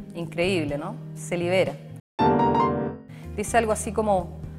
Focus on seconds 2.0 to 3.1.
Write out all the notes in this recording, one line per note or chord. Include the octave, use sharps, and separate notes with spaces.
F1 E2 D3 G3 A#3 A5
A#5
A#5
C6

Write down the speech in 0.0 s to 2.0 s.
Increíble, ¿no? Se libera.